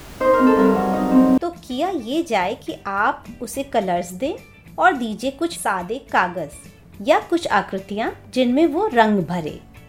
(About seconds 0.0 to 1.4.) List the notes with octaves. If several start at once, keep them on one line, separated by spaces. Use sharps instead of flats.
D#4 C5
A#4
C4
A4
G2 A#4
F#3
D#4
C4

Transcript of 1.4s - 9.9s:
तो किया ये जाए कि आप उसे कलर्स दें और दीजिए कुछ सादे कागज़ या कुछ आकृतियाँ जिनमें वो रंग भरे।